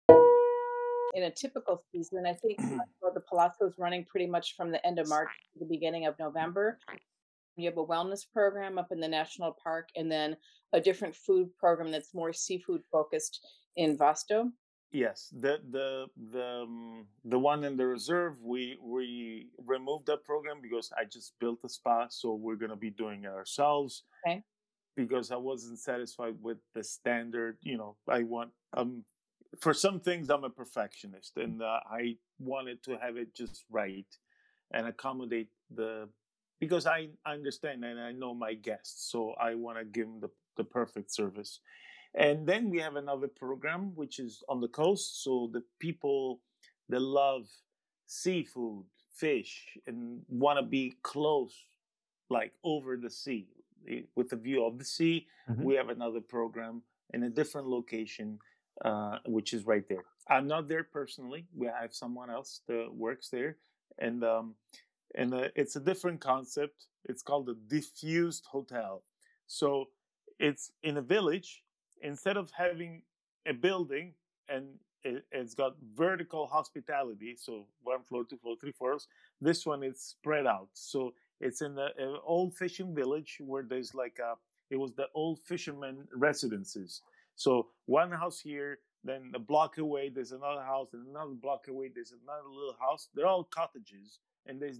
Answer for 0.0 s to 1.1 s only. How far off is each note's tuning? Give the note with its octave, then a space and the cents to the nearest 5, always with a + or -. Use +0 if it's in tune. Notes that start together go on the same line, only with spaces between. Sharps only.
B4 -40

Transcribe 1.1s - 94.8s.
in a typical season, I think the Palazzo is running pretty much from the end of March to the beginning of November. You have a wellness program up in the national park, and then a different food program that's more seafood focused in Vasto. Yes, the the the um, the one in the reserve we we removed that program because I just built a spa, so we're gonna be doing it ourselves. Okay. Because I wasn't satisfied with the standard, you know, I want um for some things I'm a perfectionist, and uh, I wanted to have it just right and accommodate the because I understand and I know my guests, so I want to give them the, the perfect service. And then we have another program which is on the coast, so the people that love seafood, fish, and want to be close, like over the sea, eh, with the view of the sea. Mm-hmm. We have another program in a different location, uh, which is right there. I'm not there personally. We have someone else that works there, and um, and uh, it's a different concept. It's called a diffused hotel. So it's in a village. Instead of having a building and it, has got vertical hospitality, so one floor, two floor, three floors. This one is spread out. So it's in an old fishing village where there's like a. It was the old fishermen residences. So one house here, then a block away there's another house, and another block away there's another little house. They're all cottages and there's